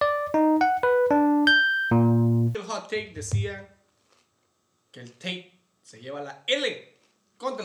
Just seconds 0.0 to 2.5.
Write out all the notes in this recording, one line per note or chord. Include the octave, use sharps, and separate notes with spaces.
D5
D#4
F#5
B4
D4
G6
A#2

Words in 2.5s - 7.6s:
el hot take decía que el Tate se lleva la L contra